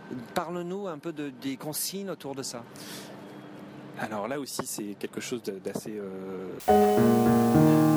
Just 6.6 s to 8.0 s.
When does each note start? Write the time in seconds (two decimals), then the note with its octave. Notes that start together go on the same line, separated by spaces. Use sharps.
6.68 G#3 F#5
6.97 A#2
7.26 A#2
7.54 D#3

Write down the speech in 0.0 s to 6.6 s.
Parle-nous un peu de, des consignes autour de ça. Alors là aussi, c'est quelque chose d'assez